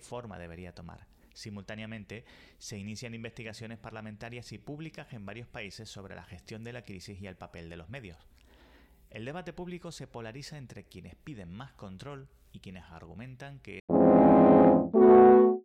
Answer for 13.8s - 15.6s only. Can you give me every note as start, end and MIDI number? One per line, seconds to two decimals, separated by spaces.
13.91 14.85 40
13.91 14.85 44
13.91 14.85 53
13.91 14.85 56
13.91 14.85 60
13.91 14.85 61
14.95 15.51 57
14.95 15.51 59
14.95 15.51 66